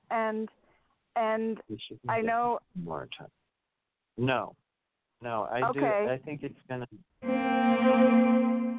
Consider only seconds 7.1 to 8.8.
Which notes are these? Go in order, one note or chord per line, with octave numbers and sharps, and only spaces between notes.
A#3 C4